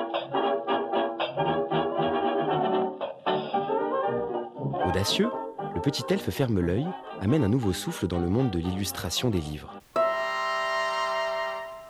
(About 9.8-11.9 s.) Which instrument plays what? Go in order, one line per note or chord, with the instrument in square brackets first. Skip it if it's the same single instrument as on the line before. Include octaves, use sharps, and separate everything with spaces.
[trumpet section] G3 A#5 C6 [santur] E5